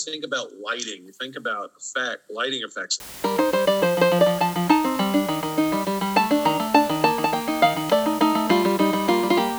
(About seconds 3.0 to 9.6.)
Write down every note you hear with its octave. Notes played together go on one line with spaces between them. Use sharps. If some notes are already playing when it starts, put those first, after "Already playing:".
G3 A#4
D#4 C5
G3 C5
G3 D5
F3 C5
F3 C5
F3
D5
F3
F3 A5
F3
D#4 A5
C4
G3
D4
D#3
D#3
D#4
G3
G3
G3
A3 A5
D4
D#3 A#5
A3
D4 A5
D#3
A#3 A5
D#3
A5
A#3 G5
D#4
D#3 F5
D#3
A3 D5
D#4
A3 D#4
A3
G3 F4
G3
G3 D#4
G3
A#3 F4
G3
F4
A#3 G4